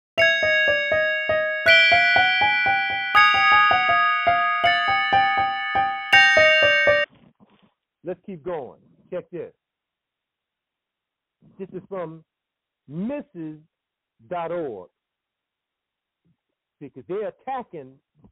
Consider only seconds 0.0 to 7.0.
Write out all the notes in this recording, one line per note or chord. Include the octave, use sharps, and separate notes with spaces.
E5 G#6 C#7 F7
D#5
D5
D#5
D#5
E5 F#6 B6 D7 G7
F5
F#5
G#5
G5
G5
G#5 D#6 G#6 C#7 F7
G5
G#5
F#5
F5
F5
F5 A6 C#7 F#7
G5
G5
G5
G5
G5 G6 A#6 C#7 F7
D#5
D5
D5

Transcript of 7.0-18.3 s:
Let's keep going. Check this. This is from Mises.org. Because they're attacking